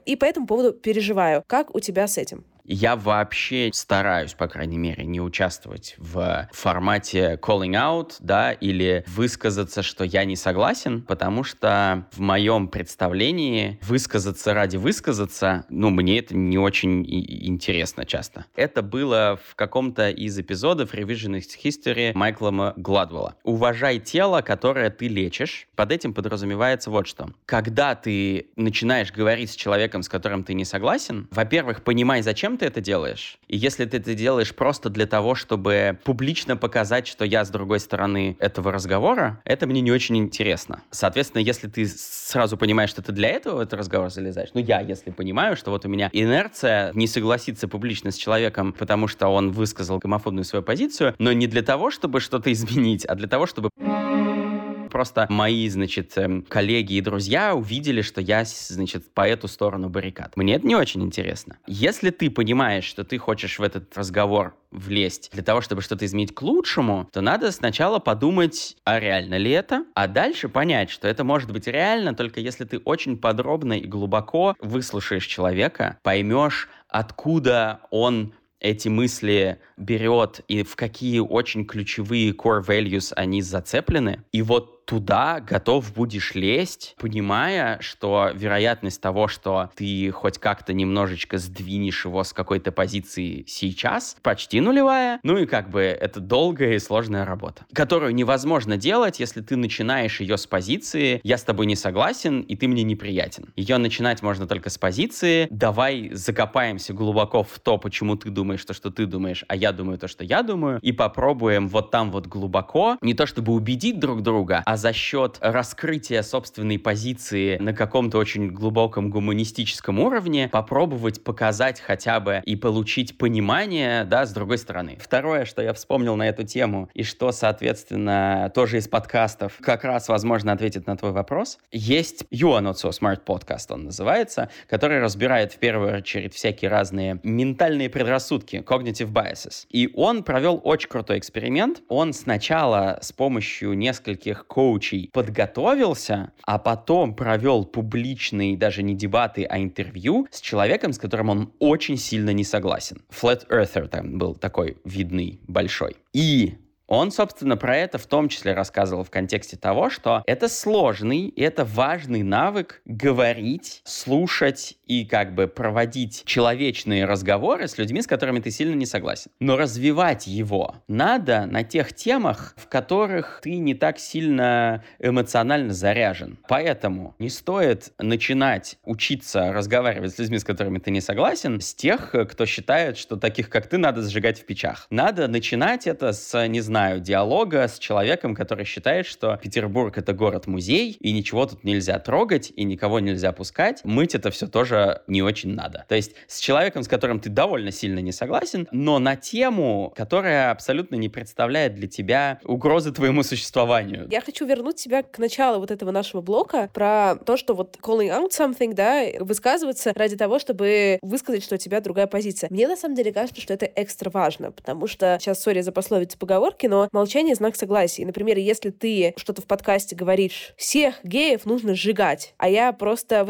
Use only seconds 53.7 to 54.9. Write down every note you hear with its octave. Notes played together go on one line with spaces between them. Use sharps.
G#3 C#4